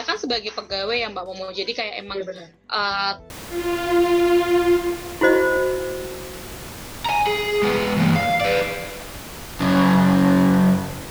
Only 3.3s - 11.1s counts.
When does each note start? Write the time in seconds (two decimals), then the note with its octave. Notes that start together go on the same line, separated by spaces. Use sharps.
3.48 F4
5.21 E4 F#4 C5 D#5
7.05 G#5 A#5
7.27 G#4
7.63 G#3 B3
7.97 E3 A#3
8.16 F5
8.40 B4 D5
9.60 F#2 C#3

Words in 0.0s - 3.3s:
kan sebagai pegawai ya Mbak Momo jadi kayak emang ya, uh,